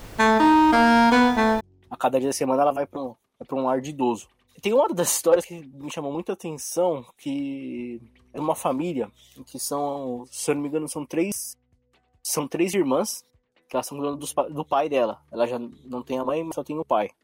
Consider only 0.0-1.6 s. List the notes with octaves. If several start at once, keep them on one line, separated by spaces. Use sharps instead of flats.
A3
D#4
A#3
B3
A3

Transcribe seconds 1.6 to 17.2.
a cada dia da semana ela vai para um, vai um lar de idoso. Tem uma das histórias que me chamou muita atenção, que é uma família que são, se eu não me engano, são três são três irmãs que elas são pa- do pai dela. Ela já não tem a mãe, mas só tem o pai.